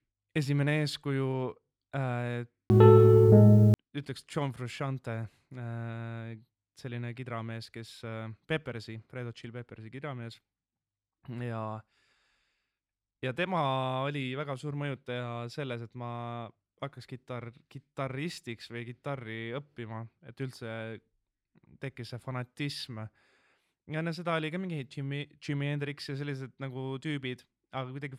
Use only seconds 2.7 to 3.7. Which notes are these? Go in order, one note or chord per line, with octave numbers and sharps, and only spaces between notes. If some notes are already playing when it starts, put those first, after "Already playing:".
Already playing: A2 G#3 F#4
A4
A2 G#3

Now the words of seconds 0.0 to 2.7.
esimene eeskuju äh,,